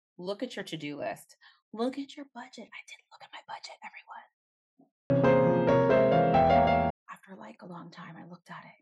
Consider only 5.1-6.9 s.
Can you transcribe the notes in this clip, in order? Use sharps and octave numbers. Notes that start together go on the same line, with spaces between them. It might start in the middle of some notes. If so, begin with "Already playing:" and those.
Already playing: C3 E3 C#4
A#3 G#4 C5
F3
C3 A#4 C#5
G#3 C5 E5
E3 C#5 F5
E2 E5 G5
C#5 F5
A#3
C#5 F5